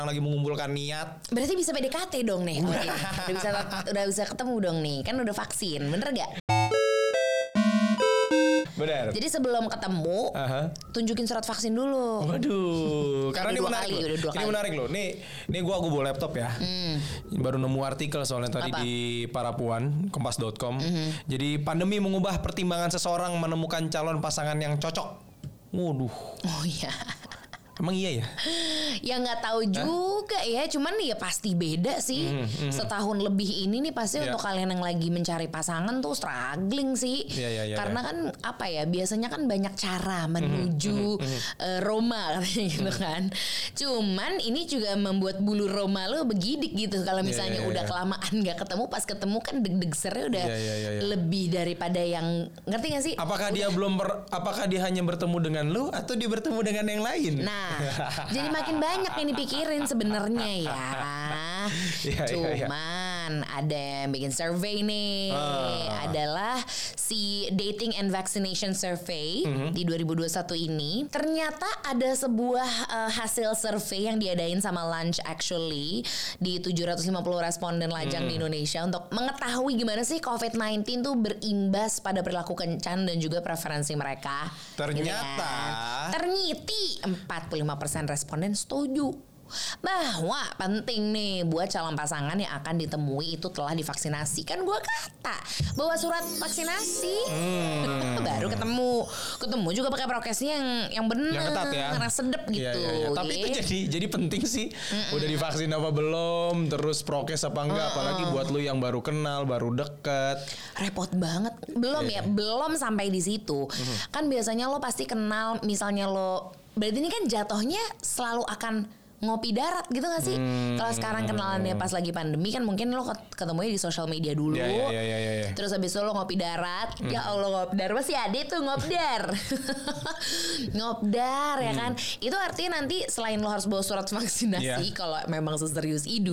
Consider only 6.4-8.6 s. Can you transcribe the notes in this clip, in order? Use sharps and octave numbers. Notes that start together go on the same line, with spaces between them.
A2 F#5 A5
A4 C#5
C5 E5
G#3 A3
A4 C5 B5
D#4 C5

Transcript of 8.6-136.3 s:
Bener. Jadi sebelum ketemu, Aha. tunjukin surat vaksin dulu. Waduh, karena ini menarik kali, loh. udah dua Ini kali. Hmm. menarik loh. Nih, nih gua aku bawa laptop ya. Baru nemu artikel soalnya tadi Apa? di Parapuan, kompas.com. Hmm. Jadi pandemi mengubah pertimbangan seseorang menemukan calon pasangan yang cocok. Waduh, Oh iya. Emang iya ya? Ya nggak tahu juga ya, cuman ya pasti beda sih. Setahun lebih ini nih pasti Hmm, Iya. untuk kalian yang lagi mencari pasangan tuh struggling sih. Iya, iya, iya, Karena kan apa ya, biasanya kan banyak cara menuju eh, Roma katanya gitu kan. Cuman ini juga membuat bulu Roma lo begidik gitu kalau misalnya Iya, iya, udah iya. kelamaan nggak ketemu, pas ketemu kan deg-deg sernya udah Iya, iya, iya, iya. lebih daripada yang ngerti gak sih? Apakah dia belum ber- apakah dia hanya bertemu dengan lu atau dia bertemu dengan yang lain? Nah, jadi makin banyak yang dipikirin sebenarnya ya. Iya, iya, iya. Cuman ada yang bikin survey nih. Ah. Adalah si Dating and Vaccination Survey Mhm. di 2021 ini. Ternyata ada sebuah uh, hasil survey yang diadain sama Lunch actually di 750 responden lajang Hmm. di Indonesia untuk mengetahui gimana sih COVID-19 tuh berimbas pada perilaku kencan dan juga preferensi mereka. Gitu Ternyata- kan. Ternyiti 45% responden setuju bahwa penting nih buat calon pasangan yang akan ditemui itu telah divaksinasi. Kan gua kata bawa surat vaksinasi. Baru ketemu. Ketemu juga pakai prokesnya yang yang benar. yang ketat ya. Karena sedep gitu. Iya, iya, iya. Tapi itu Gitu. jadi jadi penting sih. Udah divaksin apa belum, terus prokes apa enggak, apalagi buat lu yang baru kenal, baru deket. repot banget. Belum Iya. ya, belum sampai di situ. Kan biasanya lo pasti kenal misalnya lo berarti ini kan jatuhnya selalu akan ngopi darat gitu gak sih? Hmm. Kalau sekarang kenalannya pas lagi pandemi kan mungkin lo ket- ketemunya di sosial media dulu. Ya, ya, ya, ya, ya, ya. Terus habis itu lo ngopi darat. Ya Allah ngopdar masih ada tuh ngopdar. ngopdar ya kan. Itu artinya nanti selain lo harus bawa surat vaksinasi Iya. kalau memang seserius itu